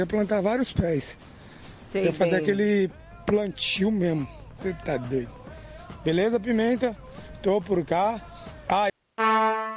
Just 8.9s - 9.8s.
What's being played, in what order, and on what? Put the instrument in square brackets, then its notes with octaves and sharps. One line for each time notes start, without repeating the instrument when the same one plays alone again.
[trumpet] A3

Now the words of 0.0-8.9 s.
ia plantar vários pés. Sei ia fazer bem. aquele plantio mesmo. Você tá doido. Beleza, Pimenta? Tô por cá. Ah,